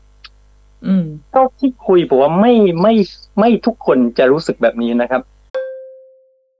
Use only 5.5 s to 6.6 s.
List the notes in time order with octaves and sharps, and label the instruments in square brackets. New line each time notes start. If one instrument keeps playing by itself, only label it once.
[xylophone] C5